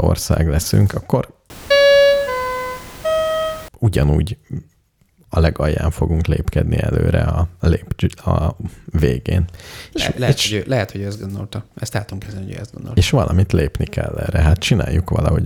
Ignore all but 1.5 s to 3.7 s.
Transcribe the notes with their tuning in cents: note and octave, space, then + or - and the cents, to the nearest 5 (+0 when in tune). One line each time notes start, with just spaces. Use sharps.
C#5 +30
B4 +45
D#5 +40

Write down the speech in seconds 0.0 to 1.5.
ország leszünk, akkor